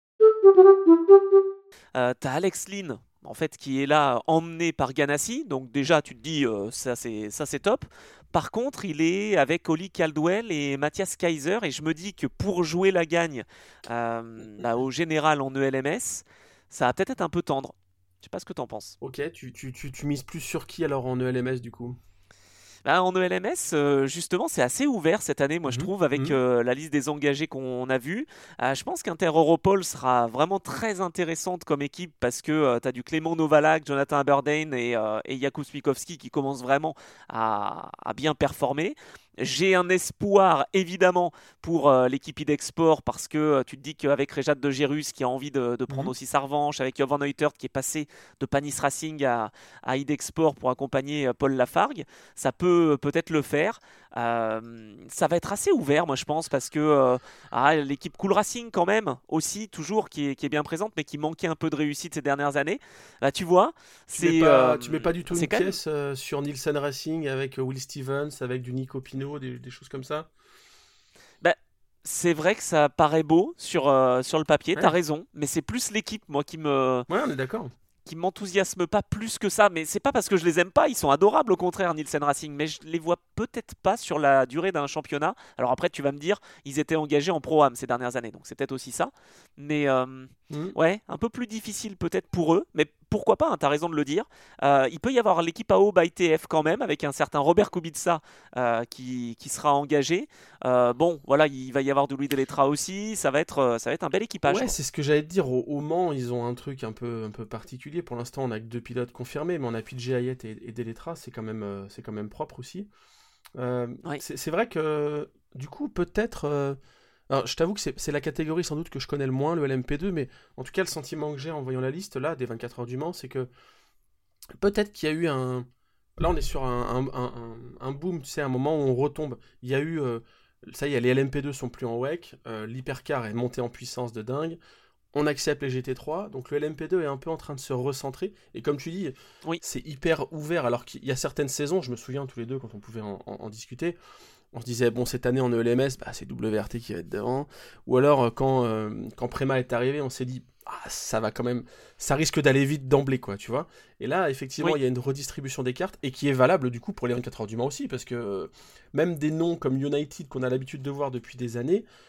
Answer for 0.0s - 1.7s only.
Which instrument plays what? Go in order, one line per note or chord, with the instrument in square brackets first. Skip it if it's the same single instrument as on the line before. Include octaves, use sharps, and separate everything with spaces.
[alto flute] A4
G4
F#4
G4
E4
G4
G4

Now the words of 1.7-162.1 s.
tu as Alex Lynn, en fait, qui est là emmené par Ganassi. Donc déjà, tu te dis, ça c'est ça c'est top. Par contre, il est avec Oli Caldwell et Mathias Kaiser, et je me dis que pour jouer la gagne bah, au général en ELMS, ça va peut-être être un peu tendre. Je sais pas ce que tu en penses. Ok, tu, tu, tu, tu, mises plus sur qui alors en ELMS du coup? Bah, En ELMS, euh, justement, c'est assez ouvert cette année, moi je mhm, trouve, avec mhm. euh, la liste des engagés qu'on a vus. Euh, je pense qu'Inter Europol sera vraiment très intéressante comme équipe parce que tu as du Clément Novalak, Jonathan Aberdeen et, et Jakub Smikowski qui commencent vraiment à, à bien performer. J'ai un espoir évidemment pour euh, l'équipe idexport parce que euh, tu te dis qu'avec Rejat de Gérus qui a envie de, prendre mhm. aussi sa revanche, avec Jovan Neutert qui est passé de Panis Racing à, à idexport pour accompagner euh, Paul Lafargue, ça peut peut-être le faire. Ça va être assez ouvert, moi je pense, parce que ah, l'équipe Cool Racing quand même aussi toujours qui est, bien présente, mais qui manquait un peu de réussite ces dernières années. Bah, tu vois, c'est tu, mets tu mets pas du tout une pièce sur Nielsen Racing avec Will Stevens, avec du Nico Pino des, choses comme ça? Bah, c'est vrai que ça paraît beau sur, euh, sur le papier, t'as raison, mais c'est plus l'équipe, moi, qui me. Ouais, on est d'accord. Qui m'enthousiasme pas plus que ça, mais c'est pas parce que je les aime pas, ils sont adorables au contraire, Nielsen Racing, mais je les vois peut-être pas sur la durée d'un championnat. Alors après, tu vas me dire, ils étaient engagés en Pro-Am ces dernières années, donc c'est peut-être aussi ça. Mais euh, mmh. ouais, un peu plus difficile peut-être pour eux, mais pourquoi pas, hein, tu as raison de le dire. Euh, il peut y avoir l'équipe AO by TF quand même, avec un certain Robert Kubica euh, qui, qui, sera engagé. Euh, bon, voilà, il va y avoir de Louis Deletra aussi, ça va être, ça va être un bel équipage. Ouais, c'est ce que j'allais te dire. Au, Mans, ils ont un truc un peu, un peu particulier. Pour l'instant, on a que deux pilotes confirmés, mais on a PJ Hayet et, et Deletra, c'est quand, même, c'est quand même propre aussi. C'est vrai que, du coup, peut-être alors, je t'avoue que c'est la catégorie sans doute que je connais le moins, le LMP2, mais en tout cas, le sentiment que j'ai en voyant la liste, là, des 24 heures du Mans, c'est que peut-être qu'il y a eu un. Là, on est sur un, un, boom, tu sais, un moment où on retombe. Il y a eu. Euh, ça y est, les LMP2 sont plus en WEC, euh, l'hypercar est monté en puissance de dingue, on accepte les GT3, donc le LMP2 est un peu en train de se recentrer, et comme tu dis, oui. c'est hyper ouvert, alors qu'il y a certaines saisons, je me souviens tous les deux quand on pouvait en discuter, on se disait, bon, cette année en ELMS, bah, c'est WRT qui va être devant. Ou alors, euh, quand, euh, quand Prema est arrivé, on s'est dit, ah, ça va quand même, ça risque d'aller vite d'emblée, quoi, tu vois. Et là, effectivement, il y a une redistribution des cartes, et qui est valable, du coup, pour les 24 heures du Mans aussi, parce que euh, même des noms comme United, qu'on a l'habitude de voir depuis des années,